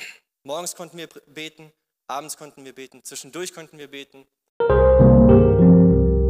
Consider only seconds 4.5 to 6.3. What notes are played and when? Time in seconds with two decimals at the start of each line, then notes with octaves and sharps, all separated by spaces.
4.60 A#4
4.70 C2 G#4 C5
4.99 C3 D#3 G3 A#3
5.29 G2 G4 A#4
5.59 F3 C4
5.90 C2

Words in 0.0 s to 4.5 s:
Morgens konnten wir beten, abends konnten wir beten, zwischendurch konnten wir beten,